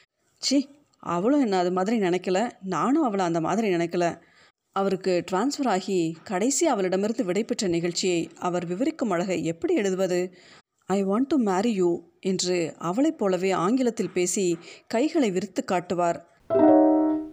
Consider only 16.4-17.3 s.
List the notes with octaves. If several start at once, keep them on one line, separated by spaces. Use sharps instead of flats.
D#4 G4 C#5 E5 F#5